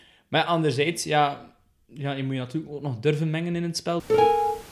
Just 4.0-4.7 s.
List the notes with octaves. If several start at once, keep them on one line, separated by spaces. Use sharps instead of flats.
A4 A#4 G#5